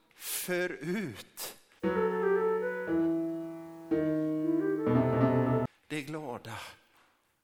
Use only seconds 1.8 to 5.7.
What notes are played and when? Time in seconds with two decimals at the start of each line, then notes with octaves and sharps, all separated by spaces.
1.83 F#3 B4
1.96 A4
2.10 A4
2.23 G4
2.36 A4
2.61 B4
2.87 E3
3.91 D#3
4.43 E4
4.60 G4
4.77 A4
4.87 B2
4.95 C3
5.13 B2
5.20 C3
5.47 C3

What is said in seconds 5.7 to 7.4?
det glada